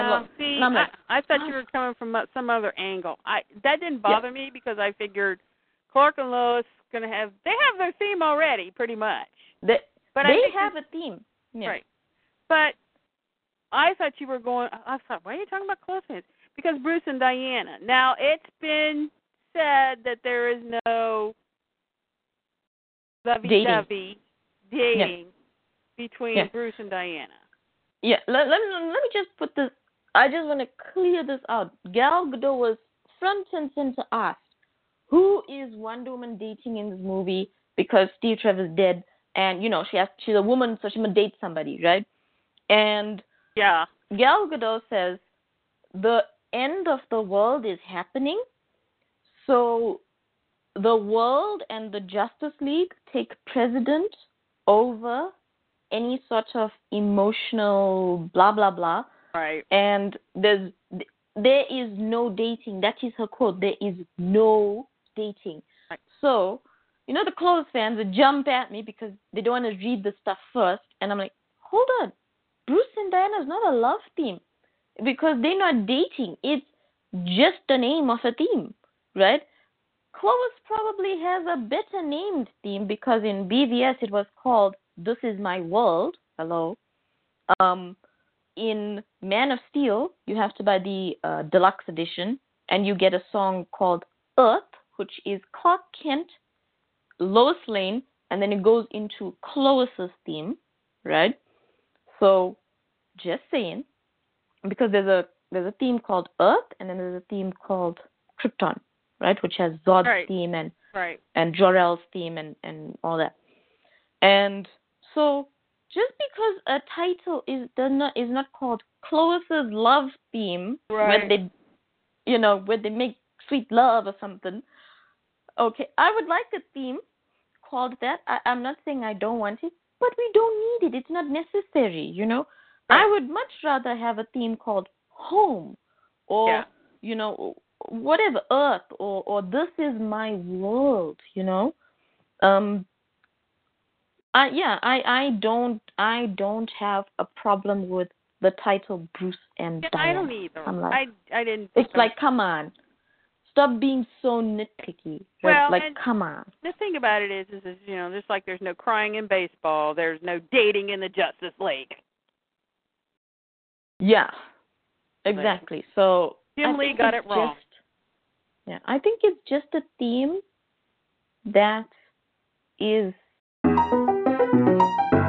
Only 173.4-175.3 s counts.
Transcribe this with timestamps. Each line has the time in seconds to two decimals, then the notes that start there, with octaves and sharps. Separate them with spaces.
173.64 E2
173.77 A#5
173.92 B3
174.08 G4
174.26 C4
174.39 B4
174.53 B2
174.67 F#3
174.80 A#5
174.98 G5
175.12 G1